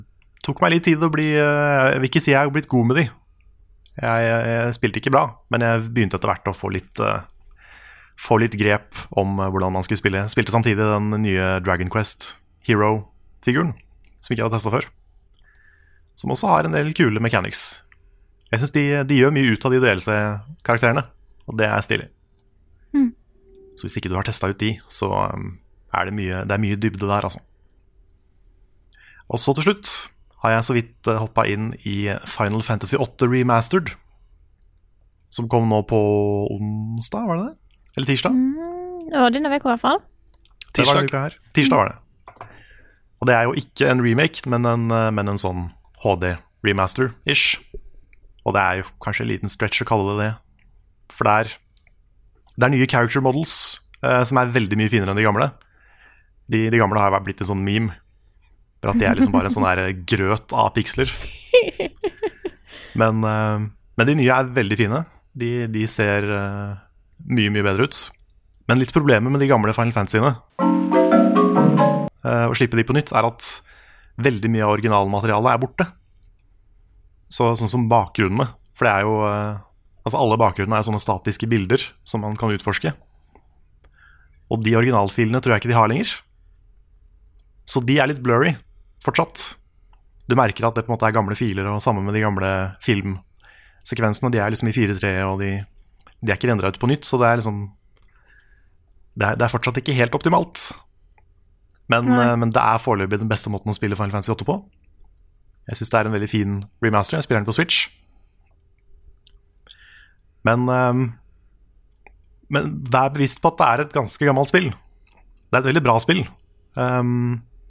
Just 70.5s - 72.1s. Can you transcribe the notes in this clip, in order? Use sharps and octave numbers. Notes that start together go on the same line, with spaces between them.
F#3 A#3 C#4 D#4
D#4 F#4 C5 E5
G3 A#3 C4 D#4 C#5 E5
F#3 C4 G#4 C#6 D6
D3 E3 F3 G#3 B3 D#4
C#5 D5 G#5 B5 C6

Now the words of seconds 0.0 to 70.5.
tok meg litt tid å bli eh, Jeg vil ikke si jeg har blitt god med de. Jeg, jeg, jeg spilte ikke bra, men jeg begynte etter hvert å få litt, eh, få litt grep om eh, hvordan man skulle spille. Spilte samtidig den nye Dragon Quest Hero-figuren, som ikke jeg hadde testa før. Som også har en del kule mechanics. Jeg syns de, de, gjør mye ut av de DLC-karakterene, og det er stilig. Mm. Så hvis ikke du har testa ut de, så um, er det mye, det er mye dybde der, altså. Og så til slutt har jeg så vidt uh, hoppa inn i Final Fantasy 8 Remastered. Som kom nå på onsdag, var det det? Eller tirsdag? Mm, det var denne uka i hvert fall. Tirsdag. Det var tirsdag var det. Og det er jo ikke en remake, men en, uh, men en sånn HD-remaster-ish. Og det er jo kanskje en liten stretch å kalle det det. For det er, det er nye character models uh, som er veldig mye finere enn de gamle. De, de gamle har blitt en sånn meme. For at de er liksom bare en sånn der grøt av piksler. Men, uh, men, de nye er veldig fine. De, de ser uh, mye, mye bedre ut. Men litt problemet med de gamle Final Fantasyene,